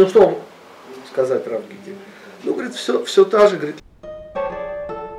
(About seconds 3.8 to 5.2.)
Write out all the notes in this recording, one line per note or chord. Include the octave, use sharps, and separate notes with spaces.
D#5
G4 C5 C#5 A5
G#4 D5
A4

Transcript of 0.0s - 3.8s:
ну что вам сказать, Равгиди? Ну, говорит, все, все та же, говорит,